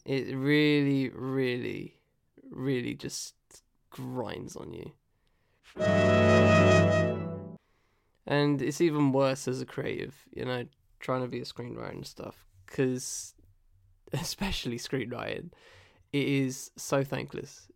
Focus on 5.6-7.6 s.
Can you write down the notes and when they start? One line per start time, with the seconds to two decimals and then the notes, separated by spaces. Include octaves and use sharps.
5.79 G2 E3 F#3 A3 D#5 E5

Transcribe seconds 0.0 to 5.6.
it really, really, really just grinds on you.